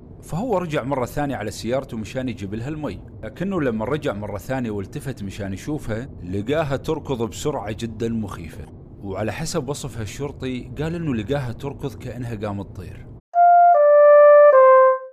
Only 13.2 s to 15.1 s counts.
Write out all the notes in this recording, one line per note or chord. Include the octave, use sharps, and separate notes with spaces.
F5
D5
C5